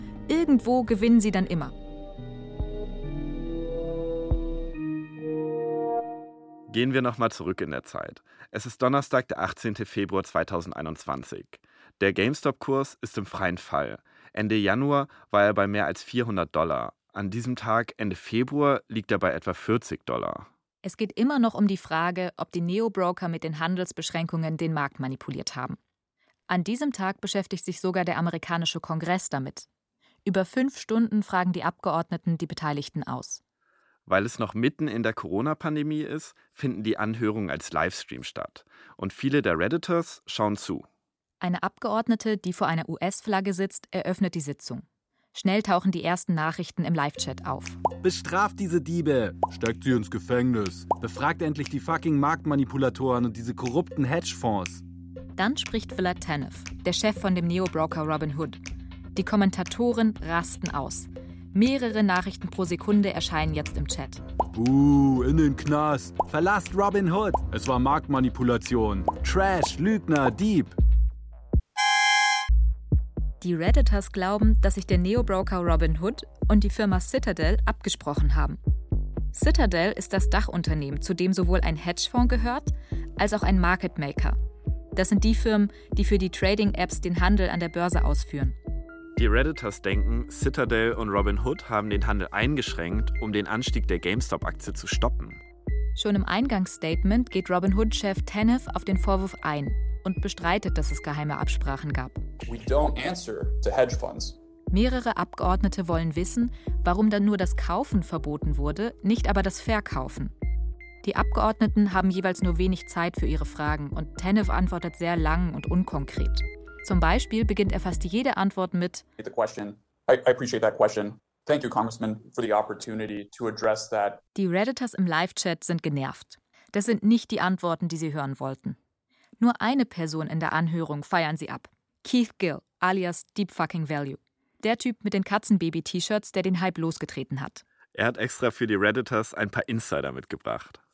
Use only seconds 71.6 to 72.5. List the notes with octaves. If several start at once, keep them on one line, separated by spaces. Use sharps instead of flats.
G5 G#5 C6